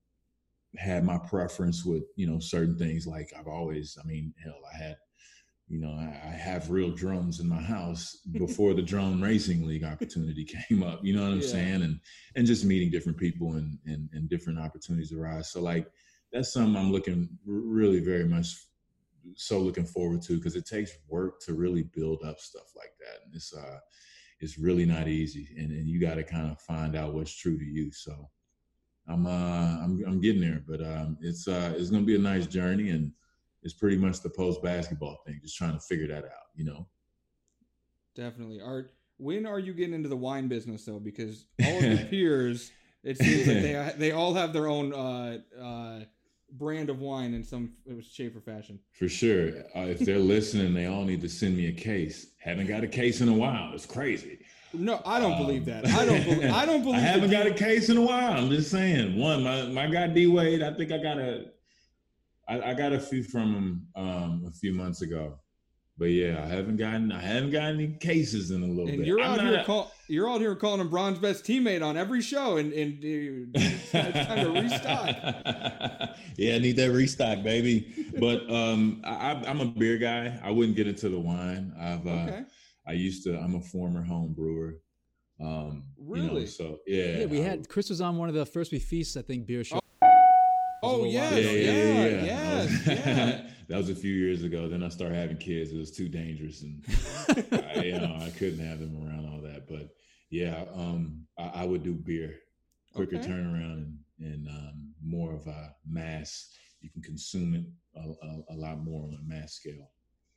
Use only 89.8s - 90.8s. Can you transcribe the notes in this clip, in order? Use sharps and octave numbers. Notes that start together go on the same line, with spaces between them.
F#5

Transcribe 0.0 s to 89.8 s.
had my preference with you know certain things. Like I've always, I mean, hell, I had you know, I, I, have real drums in my house before the drone racing league opportunity came up. You know what I'm yeah. saying? And and just meeting different people and, and and different opportunities arise. So like that's something I'm looking really very much so looking forward to because it takes work to really build up stuff like that. And it's uh it's really not easy. And and you got to kind of find out what's true to you. So I'm uh, I'm I'm getting there, but um, it's uh, it's gonna be a nice journey, and it's pretty much the post basketball thing, just trying to figure that out, you know. Definitely. Art, when are you getting into the wine business though? Because all of your peers, it seems like they they all have their own uh, uh, brand of wine in some shape or fashion. For sure. Uh, if they're listening, they all need to send me a case. Haven't got a case in a while. It's crazy. No, I don't um, believe that. I don't. Believe, I don't believe. I haven't got a case in a while. I'm just saying. One, my my guy D Wade. I think I got a. I, I got a few from him um, a few months ago. But yeah, I haven't gotten I haven't gotten any cases in a little and bit. You're out here a, call, you're out here calling him Bron's best teammate on every show, and, and it's time to restock. yeah, I need that restock, baby. But um, I, am a beer guy. I wouldn't get into the wine. I've uh, okay. I used to. I'm a former home brewer. Um, really? You know, so yeah, yeah. We had Chris was on one of the First We Feast, I think, beer shows.